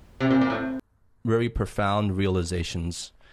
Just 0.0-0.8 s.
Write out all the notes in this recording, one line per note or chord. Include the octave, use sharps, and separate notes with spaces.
C3
A#2
A#2
A2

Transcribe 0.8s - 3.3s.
very profound realizations